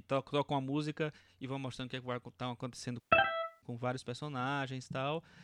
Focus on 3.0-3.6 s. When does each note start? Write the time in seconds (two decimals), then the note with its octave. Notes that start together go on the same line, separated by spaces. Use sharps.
3.12 E5
3.18 G5
3.24 E5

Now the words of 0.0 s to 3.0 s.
to, toca uma música e vão mostrando o que, é que vai estar acontecendo